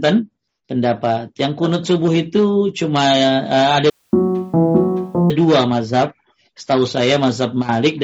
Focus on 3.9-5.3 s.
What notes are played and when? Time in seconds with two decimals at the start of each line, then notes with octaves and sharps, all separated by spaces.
4.13 F#3
4.54 E3
4.74 F#3
5.15 F3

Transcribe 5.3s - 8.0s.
dua mazhab. Setahu saya mazhab Malik